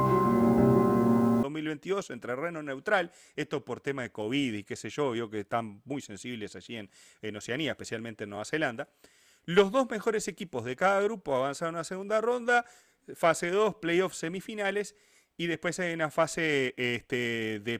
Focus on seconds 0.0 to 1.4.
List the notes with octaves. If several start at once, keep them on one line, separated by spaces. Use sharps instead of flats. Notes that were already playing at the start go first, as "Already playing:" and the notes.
Already playing: C2 C6
F#3
A#2
C2
C2
F#3
A#2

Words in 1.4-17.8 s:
2022 entre reno neutral. Esto por tema de COVID y qué sé yo, vio que están muy sensibles allí en, en Oceanía, especialmente en Nueva Zelanda. Los dos mejores equipos de cada grupo avanzaron a segunda ronda, fase 2, playoffs semifinales y después hay una fase este, de